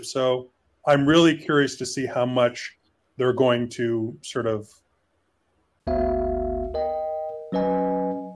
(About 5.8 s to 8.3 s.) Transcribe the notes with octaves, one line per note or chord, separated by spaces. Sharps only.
G1 D2 B3 F#4 E5 F5
A#4 D#5 G5
F#3 C#4 B4 D#5 G#5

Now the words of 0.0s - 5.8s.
So I'm really curious to see how much they're going to sort of